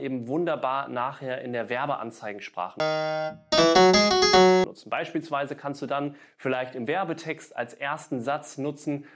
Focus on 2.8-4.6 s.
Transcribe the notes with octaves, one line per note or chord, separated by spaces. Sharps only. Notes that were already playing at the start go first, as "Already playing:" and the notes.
Already playing: D#3 D#4
D#4
E3 E4
F#3 F#4
G#3 G#4
F#4
G#4
F#3 F#4